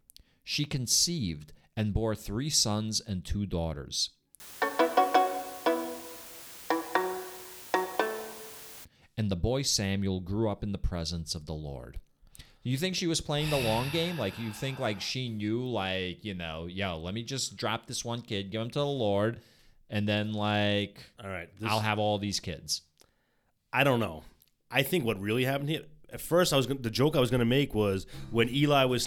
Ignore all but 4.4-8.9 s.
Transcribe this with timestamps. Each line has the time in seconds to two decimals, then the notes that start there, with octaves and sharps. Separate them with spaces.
4.62 A3 C#4
4.79 B3 E4
4.97 C#4 F#4
5.14 C#4 F#4
5.66 B3 E4
6.70 E3
6.95 F#3
7.74 F#3
7.99 A3